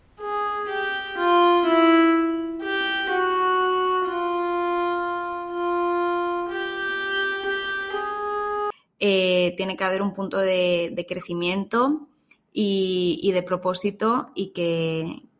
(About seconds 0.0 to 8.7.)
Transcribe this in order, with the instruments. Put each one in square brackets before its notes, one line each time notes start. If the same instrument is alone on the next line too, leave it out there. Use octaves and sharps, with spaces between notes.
[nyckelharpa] G#4
G4
F4
E4
G4
F#4
F4
F4
G4
G4
G#4